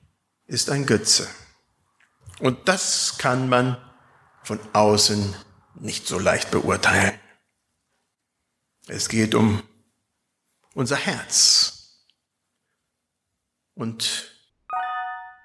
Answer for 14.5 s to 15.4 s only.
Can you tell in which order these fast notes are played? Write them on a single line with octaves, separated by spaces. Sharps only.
D#6 F#5 A#5 F#6 A6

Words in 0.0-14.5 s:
ist ein Götze. Und das kann man von außen nicht so leicht beurteilen. Es geht um unser Herz und